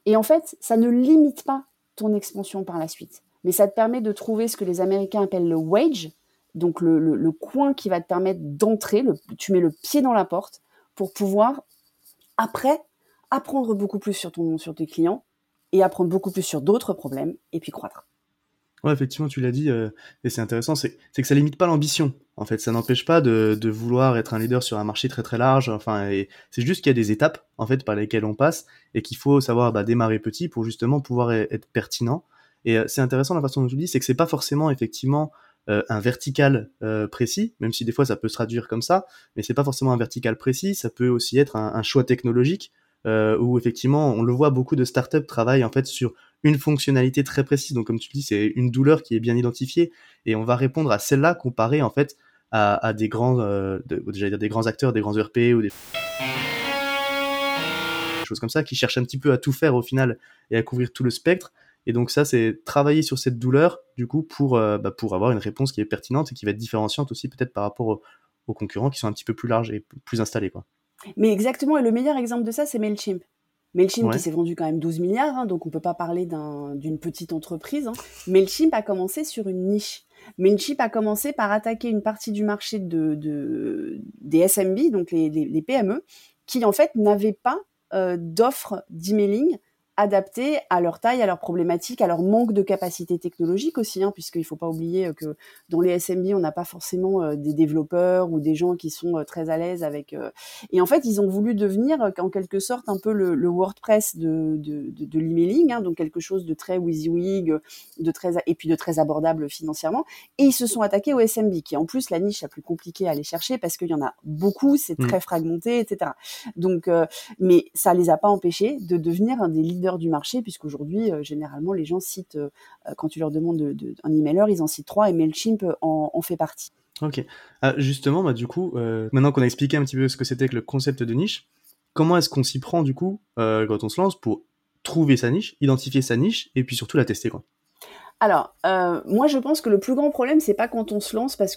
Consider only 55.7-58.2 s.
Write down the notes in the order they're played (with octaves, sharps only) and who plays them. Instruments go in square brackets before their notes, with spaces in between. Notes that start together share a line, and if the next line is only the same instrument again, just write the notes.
[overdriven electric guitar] E5
C3
D3 A#3
C#4
E3 A#4